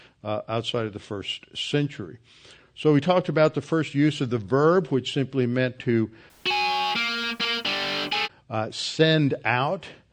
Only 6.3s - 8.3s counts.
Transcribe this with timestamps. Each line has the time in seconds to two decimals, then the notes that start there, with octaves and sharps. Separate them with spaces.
6.47 F#4 G#5
6.96 A#3
7.40 A#3 A#4
7.65 D3 G3
8.12 A3 G#4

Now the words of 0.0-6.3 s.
uh, outside of the first century. So we talked about the first use of the verb, which simply meant to